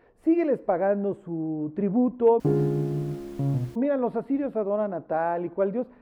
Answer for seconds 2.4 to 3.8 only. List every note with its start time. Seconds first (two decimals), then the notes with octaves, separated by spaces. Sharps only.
2.45 D3 G#3 C#4 F4 G#4
3.39 C#3
3.54 B2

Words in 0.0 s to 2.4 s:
Sígueles pagando su tributo.